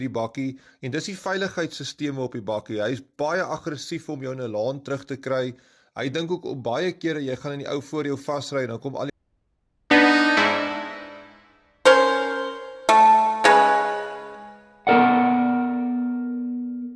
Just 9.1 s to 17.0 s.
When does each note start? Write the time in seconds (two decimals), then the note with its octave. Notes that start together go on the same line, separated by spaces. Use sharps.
9.91 B3 D4 D#4
10.37 G#2 E4
11.85 C#4 A#4 C5
12.89 A3
13.44 C#3 G#3 C#4 B4
14.87 B3 A4 A#4 D5 F#5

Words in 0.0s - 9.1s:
die bakkie en dis die veiligheidsstelsels op die bakkie. Hy's baie aggressief om jou in 'n laan terug te kry. Hy dink ook op baie kere jy gaan in die ou voor jou vasry en dan kom al